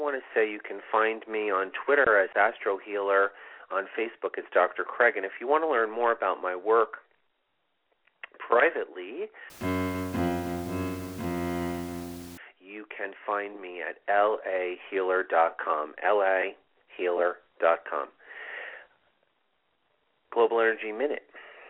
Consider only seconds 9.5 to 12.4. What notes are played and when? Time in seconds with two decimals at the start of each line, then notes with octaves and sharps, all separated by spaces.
9.60 F#2
10.13 F2
10.66 F#2
11.19 F2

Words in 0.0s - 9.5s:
want to say you can find me on Twitter as Astro Healer. On Facebook, it's Dr. Craig. And if you want to learn more about my work privately,